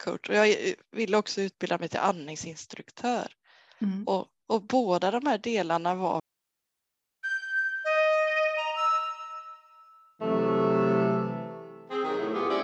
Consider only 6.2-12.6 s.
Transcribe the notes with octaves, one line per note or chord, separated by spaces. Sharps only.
G6
D#5
A#5
E6
C3 E3 F#3 A3
C4 G#4
C3 D#3 F#3 F#4 G#4
A2
A2 G3 B3 F4 G4 G#4
C4 C#4 E4 D5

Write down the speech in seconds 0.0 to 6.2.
coach och jag ville också utbilda mig till andningsinstruktör. Mm. Och, och båda de här delarna var